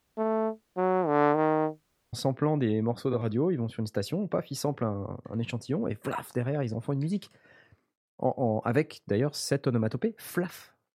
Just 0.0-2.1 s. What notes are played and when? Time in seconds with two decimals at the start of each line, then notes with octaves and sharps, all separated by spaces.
0.18 A3
0.77 F#3
1.07 D3
1.36 D#3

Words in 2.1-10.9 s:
samplant des morceaux de radio. Ils vont sur une station, paf, ils samplent un, un échantillon et flaf derrière ils en font une musique. En, en- avec d'ailleurs cette onomatopée flaf,